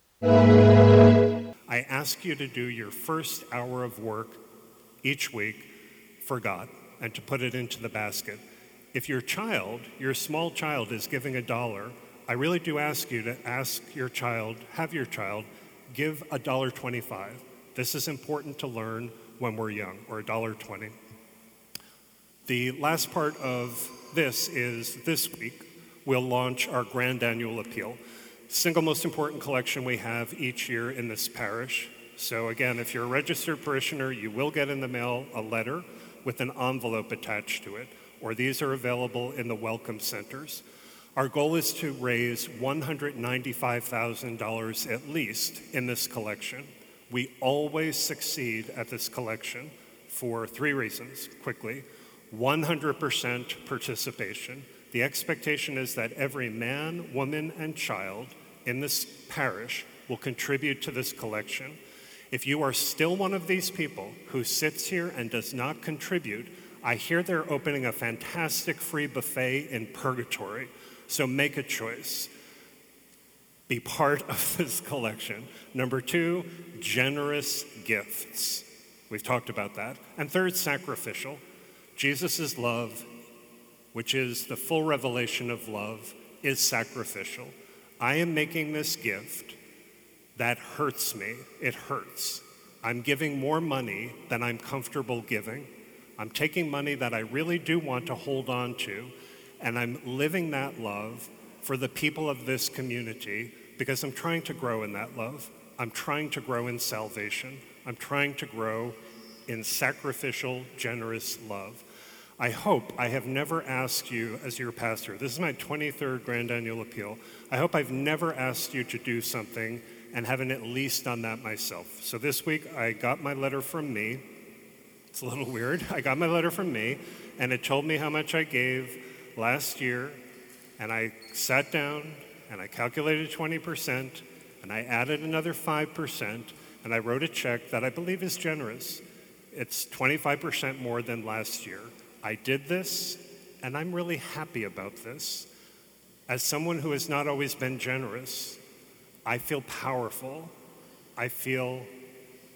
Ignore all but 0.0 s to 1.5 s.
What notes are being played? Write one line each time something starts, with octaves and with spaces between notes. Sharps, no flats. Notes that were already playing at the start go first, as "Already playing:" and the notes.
G#2 A#3 G#4 B4 E5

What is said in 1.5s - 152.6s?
I ask you to do your first hour of work each week for God and to put it into the basket. If your child, your small child, is giving a dollar, I really do ask you to ask your child, have your child, give a dollar twenty-five. This is important to learn when we're young, or a dollar twenty. The last part of this is this week we'll launch our grand annual appeal. Single most important collection we have each year in this parish. So, again, if you're a registered parishioner, you will get in the mail a letter with an envelope attached to it, or these are available in the welcome centers. Our goal is to raise $195,000 at least in this collection. We always succeed at this collection for three reasons quickly 100% participation. The expectation is that every man, woman, and child in this parish will contribute to this collection. If you are still one of these people who sits here and does not contribute, I hear they're opening a fantastic free buffet in purgatory. So make a choice. Be part of this collection. Number two, generous gifts. We've talked about that. And third, sacrificial. Jesus' love, which is the full revelation of love, is sacrificial. I am making this gift that hurts me. It hurts. I'm giving more money than I'm comfortable giving. I'm taking money that I really do want to hold on to, and I'm living that love for the people of this community because I'm trying to grow in that love. I'm trying to grow in salvation. I'm trying to grow in sacrificial, generous love. I hope I have never asked you, as your pastor, this is my 23rd Grand Annual Appeal. I hope I've never asked you to do something and haven't at least done that myself. So this week I got my letter from me. It's a little weird. I got my letter from me, and it told me how much I gave last year. And I sat down and I calculated 20%, and I added another 5%, and I wrote a check that I believe is generous. It's 25% more than last year. I did this, and I'm really happy about this. As someone who has not always been generous, I feel powerful, I feel